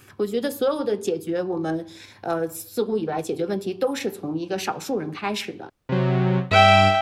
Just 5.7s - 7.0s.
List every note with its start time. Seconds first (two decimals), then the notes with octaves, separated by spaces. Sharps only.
5.89 C3 F#3
6.51 G2 E5 G5 D7 E7